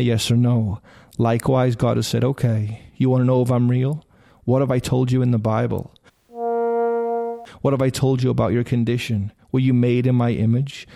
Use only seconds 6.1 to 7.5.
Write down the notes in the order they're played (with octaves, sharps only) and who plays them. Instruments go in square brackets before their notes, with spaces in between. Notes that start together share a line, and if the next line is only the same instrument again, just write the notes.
[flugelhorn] A#3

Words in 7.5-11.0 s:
What have I told you about your condition? Were you made in my image?